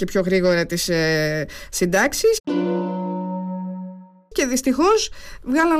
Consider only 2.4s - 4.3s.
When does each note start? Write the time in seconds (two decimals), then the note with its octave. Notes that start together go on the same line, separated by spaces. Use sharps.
2.47 F#3 D4 F4 B4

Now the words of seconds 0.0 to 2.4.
πιο γρήγορα τις ε, συντάξεις